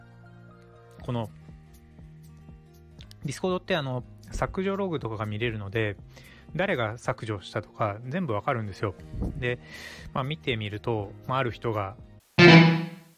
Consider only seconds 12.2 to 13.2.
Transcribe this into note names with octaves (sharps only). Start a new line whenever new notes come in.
F3
E3